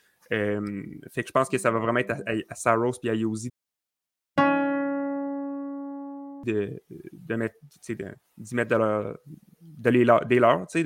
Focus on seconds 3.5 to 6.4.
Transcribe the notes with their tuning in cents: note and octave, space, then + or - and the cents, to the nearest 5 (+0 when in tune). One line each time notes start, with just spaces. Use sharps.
C#4 +15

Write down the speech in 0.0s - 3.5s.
Euh, fait que je pense que ça va vraiment être à, Saros et à Yosi